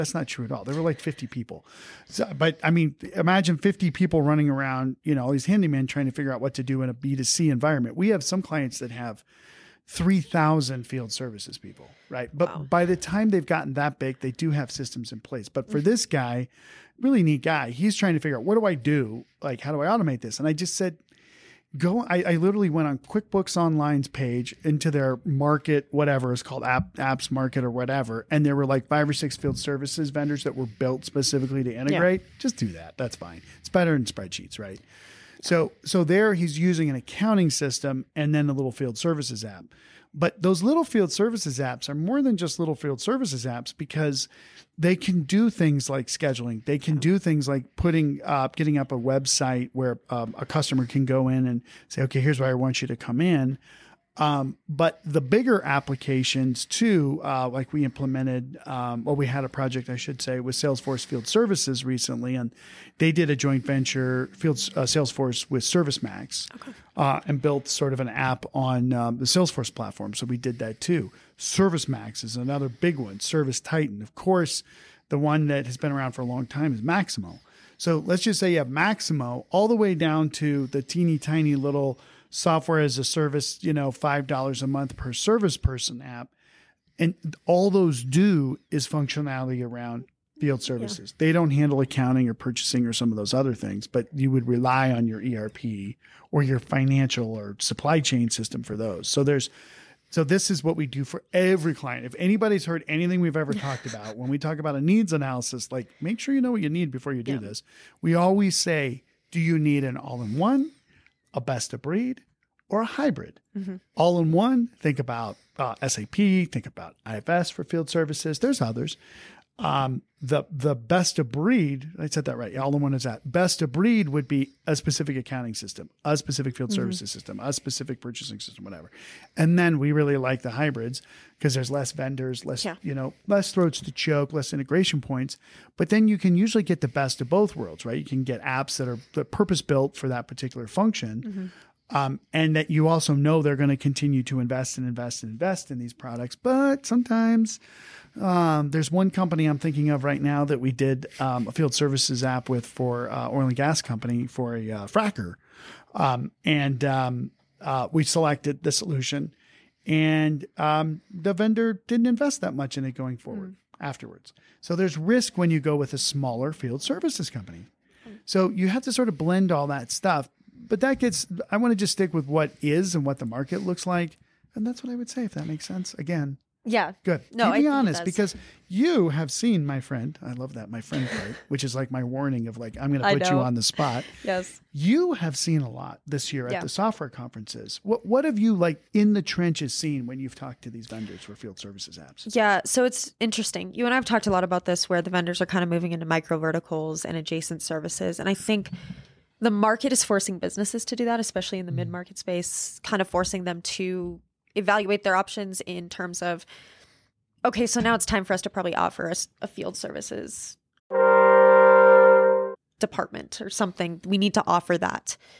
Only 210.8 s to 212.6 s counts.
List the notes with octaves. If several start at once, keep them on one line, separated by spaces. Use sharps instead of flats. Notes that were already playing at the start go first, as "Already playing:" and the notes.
G3 A#4 C5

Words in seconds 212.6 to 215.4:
department or something. We need to offer that